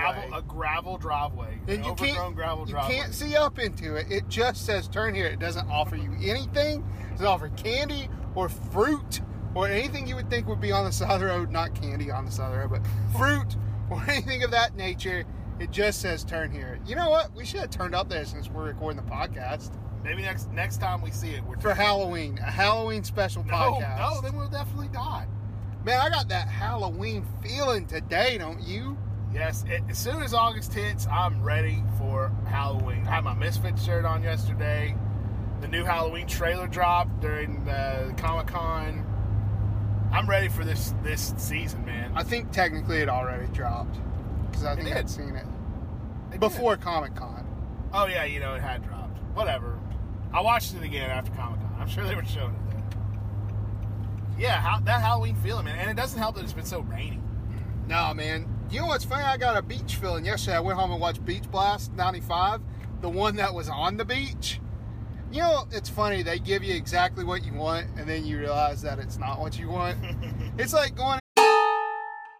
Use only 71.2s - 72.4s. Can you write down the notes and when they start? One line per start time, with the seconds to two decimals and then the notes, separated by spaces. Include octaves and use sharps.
71.37 A4 G#5 A#5 D#6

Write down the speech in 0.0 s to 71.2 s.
gravel, a gravel driveway, and an you can't, gravel you driveway. can't see up into it. It just says "Turn here." It doesn't offer you anything. It doesn't offer candy or fruit or anything you would think would be on the side of the road. Not candy on the side of the road, but fruit or anything of that nature. It just says "Turn here." You know what? We should have turned up there since we're recording the podcast Maybe next next time we see it, we're for Halloween, a Halloween special no, podcast. no, then we'll definitely die. Man, I got that Halloween feeling today, don't you? Yes, it, as soon as August hits, I'm ready for Halloween. I had my Misfit shirt on yesterday. The new Halloween trailer dropped during uh, Comic Con. I'm ready for this this season, man. I think technically it already dropped because I think. I'd seen it It before Comic Con. Oh yeah, you know it had dropped. Whatever. I watched it again after Comic Con. I'm sure they were showing it there. Yeah, how, that Halloween feeling, man, and it doesn't help that it's been so rainy. No, man. You know what's funny? I got a beach feeling yesterday. I went home and watched Beach Blast '95, the one that was on the beach. You know, it's funny. They give you exactly what you want, and then you realize that it's not what you want. it's like going